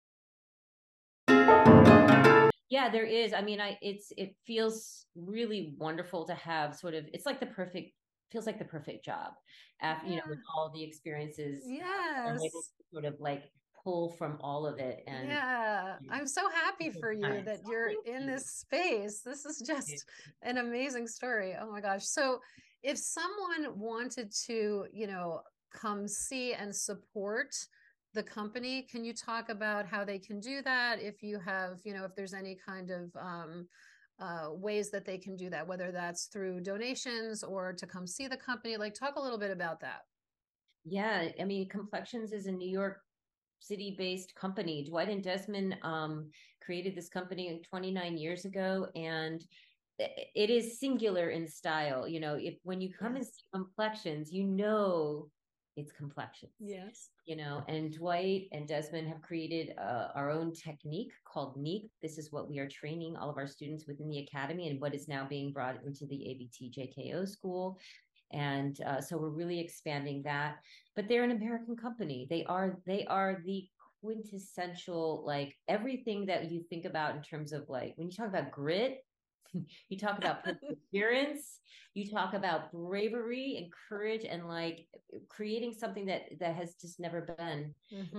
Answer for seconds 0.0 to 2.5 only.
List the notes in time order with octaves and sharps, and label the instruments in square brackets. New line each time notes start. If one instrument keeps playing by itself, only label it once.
[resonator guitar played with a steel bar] C4 F4 G#4
[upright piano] A4 D#5
[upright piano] F#1 A2 F3 [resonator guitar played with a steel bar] D3
[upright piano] A#2 [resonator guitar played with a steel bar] D4 G#4 D#5
[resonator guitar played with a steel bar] C#3 A3
E4 F4 A4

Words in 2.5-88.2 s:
yeah, there is. I mean, I it's it feels really wonderful to have sort of it's like the perfect feels like the perfect job after yeah. you know with all the experiences yes. sort of like pull from all of it and yeah. i'm so happy for you that you're in this space. This is just an amazing story. Oh my gosh. So if someone wanted to you know come see and support the company can you talk about how they can do that? If you have you know if there's any kind of um, uh, ways that they can do that, whether that's through donations or to come see the company. Like, talk a little bit about that. Yeah, I mean, Complexions is a New York City based company. Dwight and Desmond um, created this company 29 years ago, and it is singular in style. You know, if when you come yes. and see Complexions, you know its complexions. Yes. You know, and Dwight and Desmond have created uh, our own technique called NEEK. This is what we are training all of our students within the academy and what is now being brought into the ABT JKO school. And uh, so we're really expanding that. But they're an American company. They are they are the quintessential like everything that you think about in terms of like when you talk about grit you talk about perseverance you talk about bravery and courage and like creating something that that has just never been mm-hmm.